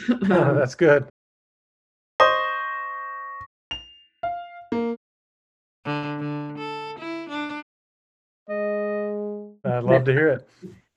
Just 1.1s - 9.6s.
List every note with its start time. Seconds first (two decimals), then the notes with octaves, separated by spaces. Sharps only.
2.20 C5 D#5 C#6 A#6
3.71 F7
4.23 F5
4.72 A#3
5.85 D3
6.19 D3
6.58 A4
6.99 E4
7.29 D4
8.50 G#3 D#5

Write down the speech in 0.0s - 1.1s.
oh, that's good.